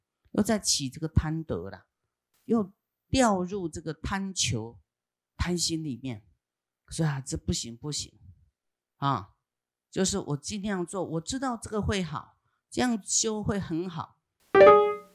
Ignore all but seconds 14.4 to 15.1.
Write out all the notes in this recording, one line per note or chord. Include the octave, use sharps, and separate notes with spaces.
G4
D5
G#4